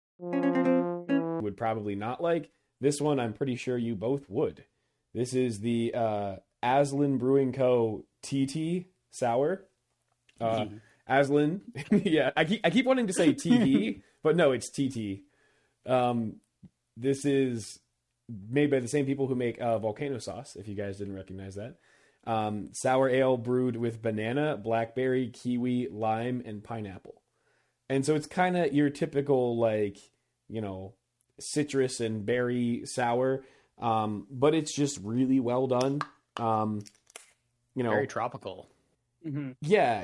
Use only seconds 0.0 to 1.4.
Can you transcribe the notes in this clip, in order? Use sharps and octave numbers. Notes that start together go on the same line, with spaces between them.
F3
C#4
C#4
C4
C4
E3 C#4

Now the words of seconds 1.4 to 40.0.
would probably not like. This one, I'm pretty sure you both would. This is the uh, Aslan Brewing Co. TT Sour. Uh, Aslan, yeah, I keep, I keep wanting to say TV, but no, it's TT. Um, this is made by the same people who make uh, volcano sauce. If you guys didn't recognize that, um, sour ale brewed with banana, blackberry, kiwi, lime, and pineapple. And so it's kind of your typical like you know citrus and berry sour, um, but it's just really well done. Um, you know, Very tropical. yeah,